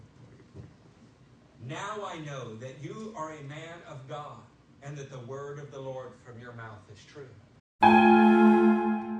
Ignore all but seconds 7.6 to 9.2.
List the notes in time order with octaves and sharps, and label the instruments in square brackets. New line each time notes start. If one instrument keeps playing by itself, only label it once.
[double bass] A3 [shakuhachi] F4 [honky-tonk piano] G5 G#5